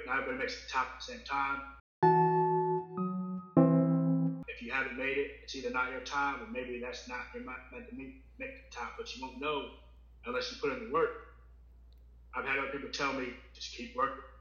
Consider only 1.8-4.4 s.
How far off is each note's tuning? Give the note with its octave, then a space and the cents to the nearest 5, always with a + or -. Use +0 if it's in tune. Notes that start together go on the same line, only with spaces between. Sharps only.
E3 -10 F#4 -10 A5 -20
F#3 +0 D#6 +15
E3 +0 C4 +15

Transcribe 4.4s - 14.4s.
If you haven't made it, it's either not your time or maybe that's not you're not meant to make, the top. But you won't know unless you put in the work. I've had other people tell me just keep working.